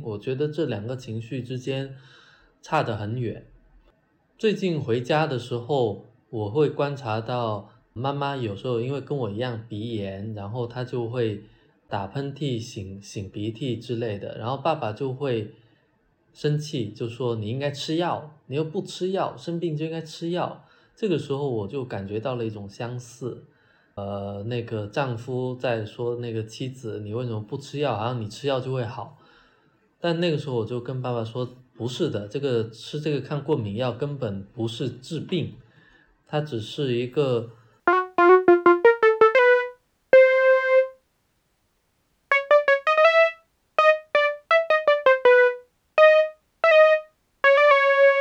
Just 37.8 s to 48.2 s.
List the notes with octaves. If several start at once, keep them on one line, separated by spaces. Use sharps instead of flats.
F4
F#4
F4
F#4
F4
F4
A#4
A4
A4
C5
B4
C5
C#5
D5
C#5
D#5
D#5
E5
D#5
D5
E5
D#5
D5
C5
B4
D#5
E5
D#5
C#5
D5
C#5